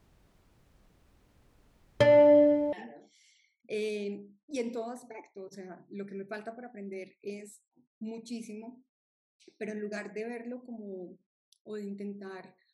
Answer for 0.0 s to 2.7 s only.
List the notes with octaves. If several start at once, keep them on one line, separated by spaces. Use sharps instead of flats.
D4